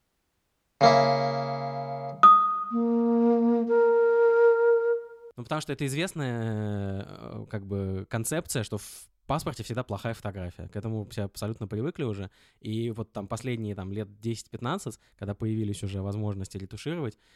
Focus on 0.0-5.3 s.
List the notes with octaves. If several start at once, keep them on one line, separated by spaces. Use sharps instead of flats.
C#3 A#3 E4
D#6
A#3
A#4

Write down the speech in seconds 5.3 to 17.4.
ну потому что это известная э, как бы концепция, что в паспорте всегда плохая фотография. К этому все абсолютно привыкли уже. И вот там последние там лет 10-15, когда появились уже возможности ретушировать,